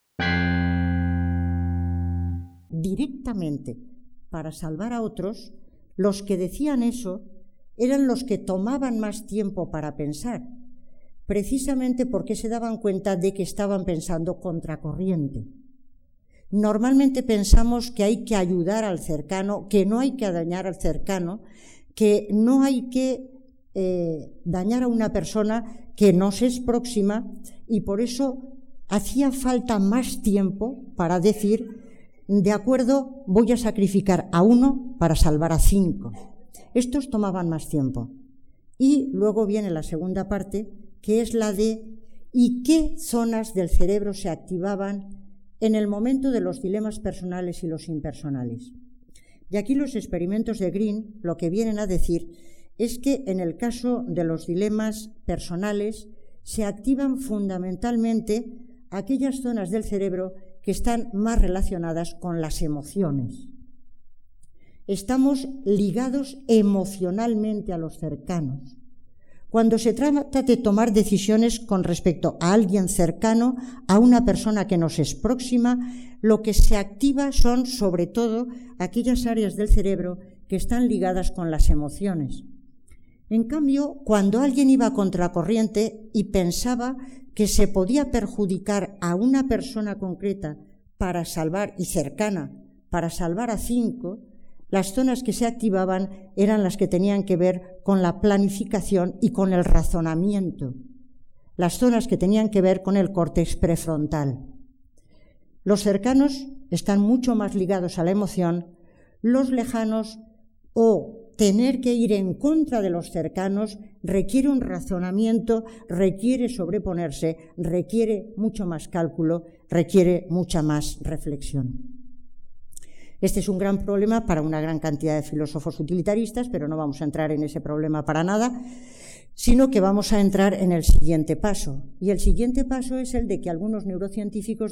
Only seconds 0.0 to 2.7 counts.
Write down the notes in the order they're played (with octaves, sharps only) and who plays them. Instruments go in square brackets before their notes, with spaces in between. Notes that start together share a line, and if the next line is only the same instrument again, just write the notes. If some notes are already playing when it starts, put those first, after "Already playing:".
[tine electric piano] F2 G5 F#6 G#6 B6 C7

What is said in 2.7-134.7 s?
directamente para salvar a otros, los que decían eso eran los que tomaban más tiempo para pensar, precisamente porque se daban cuenta de que estaban pensando contracorriente. Normalmente pensamos que hay que ayudar al cercano, que no hay que dañar al cercano, que no hay que eh, dañar a una persona que nos es próxima y por eso hacía falta más tiempo para decir, de acuerdo, voy a sacrificar a uno para salvar a cinco. Estos tomaban más tiempo. Y luego viene la segunda parte, que es la de ¿y qué zonas del cerebro se activaban en el momento de los dilemas personales y los impersonales? Y aquí los experimentos de Green lo que vienen a decir es que en el caso de los dilemas personales se activan fundamentalmente aquellas zonas del cerebro que están más relacionadas con las emociones. Estamos ligados emocionalmente a los cercanos. Cuando se trata de tomar decisiones con respecto a alguien cercano, a una persona que nos es próxima, lo que se activa son sobre todo aquellas áreas del cerebro que están ligadas con las emociones. En cambio, cuando alguien iba contracorriente y pensaba que se podía perjudicar a una persona concreta para salvar y cercana, para salvar a cinco, las zonas que se activaban eran las que tenían que ver con la planificación y con el razonamiento, las zonas que tenían que ver con el córtex prefrontal. Los cercanos están mucho más ligados a la emoción, los lejanos o tener que ir en contra de los cercanos requiere un razonamiento, requiere sobreponerse, requiere mucho más cálculo, requiere mucha más reflexión. Este es un gran problema para una gran cantidad de filósofos utilitaristas, pero no vamos a entrar en ese problema para nada, sino que vamos a entrar en el siguiente paso. Y el siguiente paso es el de que algunos neurocientíficos